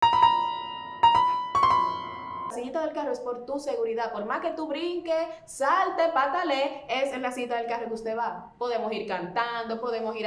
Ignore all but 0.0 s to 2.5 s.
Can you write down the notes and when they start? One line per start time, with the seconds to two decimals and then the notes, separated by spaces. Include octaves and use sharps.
0.02 A#5
0.13 B5
0.22 A#5
1.03 A#5
1.15 B5
1.55 C#6
1.63 C6
1.70 B5